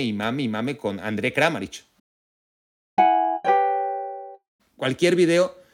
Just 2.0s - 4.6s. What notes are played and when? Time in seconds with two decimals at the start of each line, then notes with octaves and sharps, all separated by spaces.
2.98 E4 F#5 G#5
3.44 G4 B4 C#5 G5